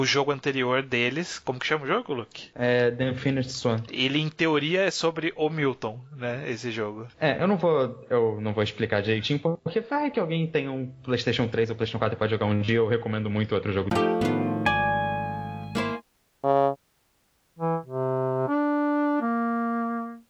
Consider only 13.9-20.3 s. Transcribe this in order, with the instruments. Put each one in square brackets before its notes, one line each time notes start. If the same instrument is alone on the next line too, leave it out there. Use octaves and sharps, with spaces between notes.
[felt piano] F3 A3 [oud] D#4 G4
[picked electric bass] A2 D#3 [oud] B3 F4
[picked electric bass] G#1 [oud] D5 [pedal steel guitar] G#5
[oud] A#3 E4 C5
[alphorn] C#3
[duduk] E3
C3
D4
A#3